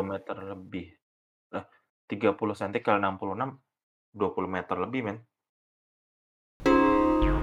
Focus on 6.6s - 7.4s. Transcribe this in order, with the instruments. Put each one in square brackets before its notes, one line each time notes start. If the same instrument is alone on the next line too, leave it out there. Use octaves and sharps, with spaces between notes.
[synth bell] C#4 F4 G#4 [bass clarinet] D#4 [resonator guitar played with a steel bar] C5
[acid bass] G1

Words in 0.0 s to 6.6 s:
meter lebih. Lah, 30 senti kali 66, 20 meter lebih, men.